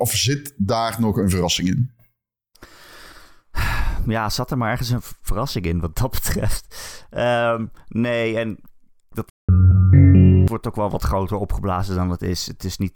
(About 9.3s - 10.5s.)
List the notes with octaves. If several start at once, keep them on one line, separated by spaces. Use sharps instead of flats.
F#2
F#2
C#3
F#3